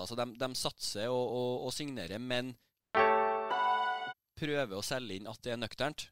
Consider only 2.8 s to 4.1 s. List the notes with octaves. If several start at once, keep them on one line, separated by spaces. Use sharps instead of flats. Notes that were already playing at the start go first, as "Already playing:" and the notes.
A3 G4 A4 C#5 G5 A5
F#5 B5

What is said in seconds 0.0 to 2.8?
Altså de, de satser og, og, og signerer, men